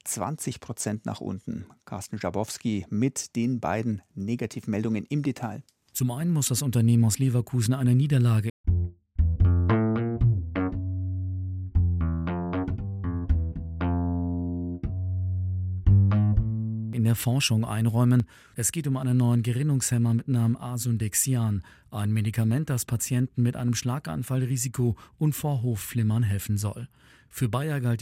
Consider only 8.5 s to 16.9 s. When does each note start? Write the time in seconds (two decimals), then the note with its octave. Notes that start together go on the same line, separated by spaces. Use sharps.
8.67 F2
9.19 E2
9.40 F#2
9.44 F2
9.69 A2
9.95 A#2
10.21 A#2
10.38 E2
10.55 F#2
10.72 F#2
11.75 F2
12.00 E2
12.27 F2
12.53 F#2
12.68 F#2
12.78 G2
13.03 F2
13.29 E2
13.56 E2
13.80 F2
14.83 F#2
15.86 G2
16.11 G#2
16.37 A2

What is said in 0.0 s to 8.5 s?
20 Prozent nach unten. Carsten Jabowski mit den beiden Negativmeldungen im Detail. Zum einen muss das Unternehmen aus Leverkusen eine Niederlage